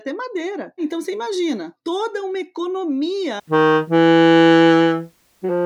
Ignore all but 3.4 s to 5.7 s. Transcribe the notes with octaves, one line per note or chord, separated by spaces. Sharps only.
D#3
E3
F#3
F3